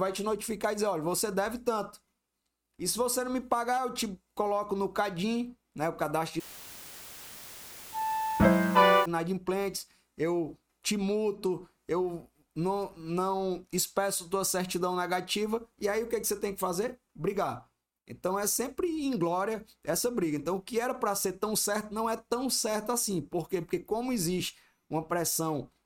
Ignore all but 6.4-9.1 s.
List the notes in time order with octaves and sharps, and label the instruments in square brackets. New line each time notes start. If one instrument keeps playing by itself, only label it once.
[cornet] A5
[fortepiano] G#2 E4 C5 [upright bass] F#3
[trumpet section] F#4 G4 D5 [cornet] B4 [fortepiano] A5 B5 D6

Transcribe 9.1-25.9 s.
inadimplentes, eu te multo, eu não, não expresso tua certidão negativa, e aí o que, que você tem que fazer? Brigar. Então é sempre em glória essa briga. Então o que era para ser tão certo não é tão certo assim. Por quê? Porque como existe uma pressão